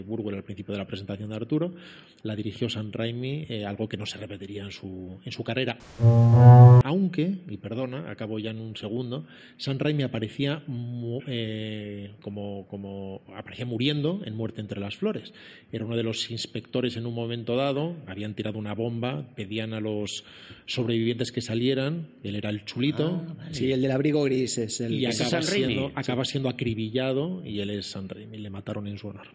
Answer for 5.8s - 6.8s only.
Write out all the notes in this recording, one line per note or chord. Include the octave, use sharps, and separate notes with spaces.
A#2
B2